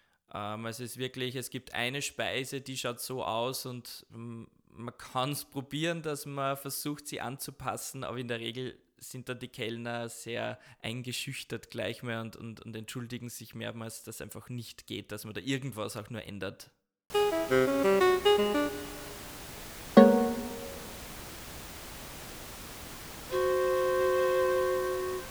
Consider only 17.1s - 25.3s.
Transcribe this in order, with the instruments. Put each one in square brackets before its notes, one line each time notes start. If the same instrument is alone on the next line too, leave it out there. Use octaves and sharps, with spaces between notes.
[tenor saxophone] G#4
E4
C3
C#4
G3
F#4
G#4
G#3
D4
[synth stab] G#3 A#3 B3 A#4 C#5 F#5
[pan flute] F#4 [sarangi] C5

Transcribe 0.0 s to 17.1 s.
Ähm, also es ist wirklich, es gibt eine Speise, die schaut so aus und ähm, man kann es probieren, dass man versucht, sie anzupassen, aber in der Regel sind dann die Kellner sehr eingeschüchtert gleich mehr und, und, und entschuldigen sich mehrmals, dass es einfach nicht geht, dass man da irgendwas auch nur ändert.